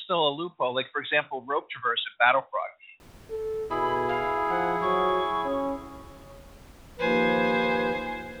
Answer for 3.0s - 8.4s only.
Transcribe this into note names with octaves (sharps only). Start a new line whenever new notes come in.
A4
B2 E4 G#4 B5
F5
F3 F#5
F#3 C#6
C#4
D#2 F3 B4 C5 G#5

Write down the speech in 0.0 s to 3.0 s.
still a loophole. Like for example, rope traverse at Battle Frog.